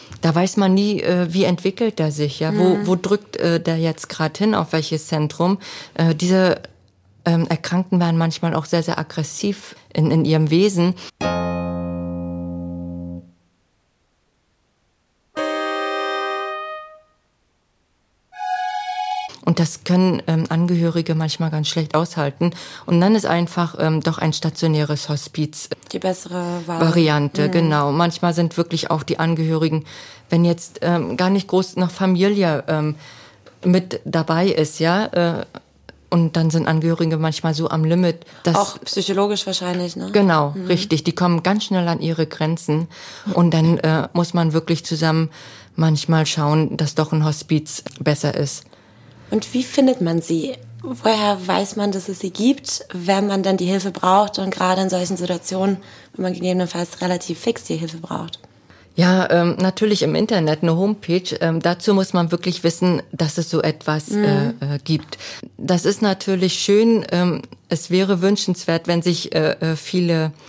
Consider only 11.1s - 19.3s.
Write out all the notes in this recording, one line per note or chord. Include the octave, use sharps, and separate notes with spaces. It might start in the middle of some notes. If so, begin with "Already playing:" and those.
F2 D#5 G#5
D#4 G4 C5 C#5 D#5
F#5 G#5